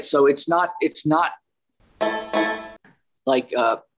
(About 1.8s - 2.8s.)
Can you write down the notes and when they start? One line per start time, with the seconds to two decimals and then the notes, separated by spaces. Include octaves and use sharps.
2.01 A3 E4 A4
2.33 A3 E4 A4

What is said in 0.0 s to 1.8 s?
So it's not, it's not